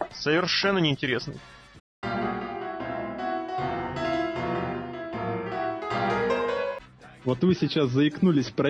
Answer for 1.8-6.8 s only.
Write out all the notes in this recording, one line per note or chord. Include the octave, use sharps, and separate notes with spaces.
B1 A#2 G3 F4 G4
F#4 G#4
F4 G4
E4 F#4
B1 B2 G#3 C4 E4 F4
E4 F#4
F#4
F#1 E2 C3 F4
E4
F4
E4
F1 E2 B2 F#3 F4
F4 G4
F4
E4
A#1 A2 F#3 A#3 F4
G4
E4 F#4
G#4
B1 B2 G3 F4 G4
G#4 A#4
A#4 C5
B4 C#5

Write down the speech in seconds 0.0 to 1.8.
Совершенно неинтересный.